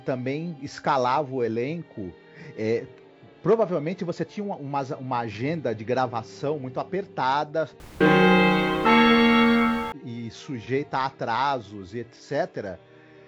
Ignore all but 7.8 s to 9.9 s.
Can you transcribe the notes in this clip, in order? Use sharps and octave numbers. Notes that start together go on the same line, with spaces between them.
D#3 F#3 C#4 C5
A#3 C#5 A5 C#6 E6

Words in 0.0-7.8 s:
também escalava o elenco. é, provavelmente você tinha uma, uma, uma agenda de gravação muito apertada